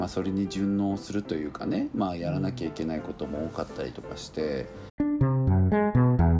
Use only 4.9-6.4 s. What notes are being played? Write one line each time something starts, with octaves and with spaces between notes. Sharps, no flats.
D4
C3
F#2
G#3
B2
E2